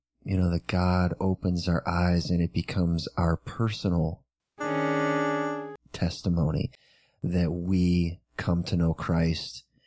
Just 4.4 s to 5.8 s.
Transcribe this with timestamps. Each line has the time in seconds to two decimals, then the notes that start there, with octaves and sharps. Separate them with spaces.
4.61 D#3 C#4 D4 G#4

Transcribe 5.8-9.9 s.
testimony that we come to know Christ